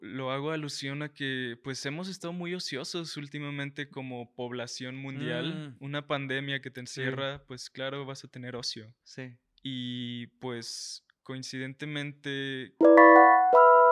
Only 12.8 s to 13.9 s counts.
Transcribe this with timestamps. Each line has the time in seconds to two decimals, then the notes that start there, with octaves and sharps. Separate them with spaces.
12.81 E4 B4 D5
12.97 F5 B5 C#6 A6 B6
13.16 F#5
13.53 B4 E5 B5 E6 F6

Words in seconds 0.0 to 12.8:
lo, hago alusión a que pues hemos estado muy ociosos últimamente como población mundial. Mm. Una pandemia que te encierra, pues claro, vas a tener ocio. Sí. Y pues coincidentemente